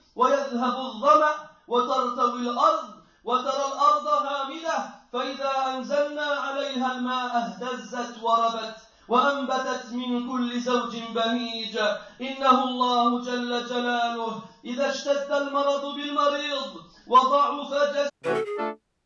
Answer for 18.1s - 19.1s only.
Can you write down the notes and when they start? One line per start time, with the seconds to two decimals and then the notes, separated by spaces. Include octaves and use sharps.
18.24 C3 E3 A3 C#4 F#4 B4
18.35 A4
18.46 G#4
18.57 A3 D4 F4 A4